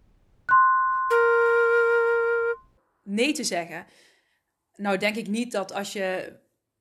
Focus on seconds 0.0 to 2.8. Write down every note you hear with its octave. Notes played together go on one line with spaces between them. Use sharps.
C6 F#6
A#4